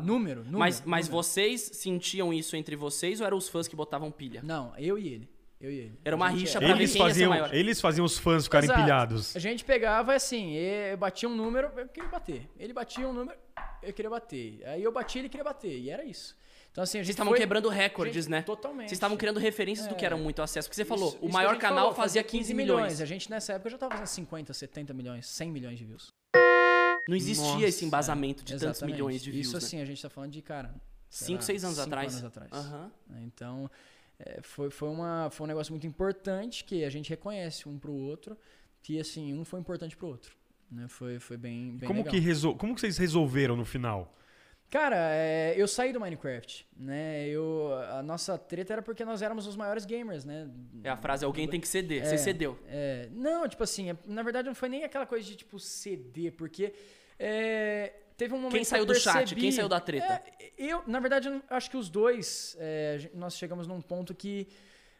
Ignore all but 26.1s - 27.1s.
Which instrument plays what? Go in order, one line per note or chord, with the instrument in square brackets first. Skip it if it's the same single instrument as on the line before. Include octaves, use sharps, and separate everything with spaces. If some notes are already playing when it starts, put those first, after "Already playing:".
[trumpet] F4 [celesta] B4 [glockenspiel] A#6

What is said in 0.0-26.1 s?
Número, número. Mas, mas número. vocês sentiam isso entre vocês ou eram os fãs que botavam pilha? Não, eu e ele. Eu e ele. Era uma rixa pra eles ver quem faziam, ia ser maior. Eles faziam os fãs ficarem Exato. pilhados. A gente pegava assim, batia um número, eu queria bater. Ele batia um número, eu queria bater. Aí eu bati, ele queria bater. E era isso. Então, assim, a gente Vocês estavam foi- quebrando recordes, Gente, né? Totalmente. Vocês estavam criando referências do que É. era muito acesso. Porque você falou, Isso- o isso maior canal falou, fazia 15 milhões. A gente nessa época já tava fazendo 50, 70 milhões, 100 milhões de views.